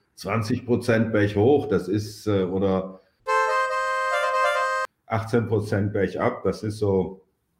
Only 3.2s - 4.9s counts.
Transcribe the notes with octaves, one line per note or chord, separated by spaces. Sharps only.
A4 C5
C5 D#5
C5 D#5
D5 F5
C5 D#5
C5 D#5
D5 F5
C5 D#5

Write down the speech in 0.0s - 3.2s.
20 Prozent Berg hoch. Das ist, äh, oder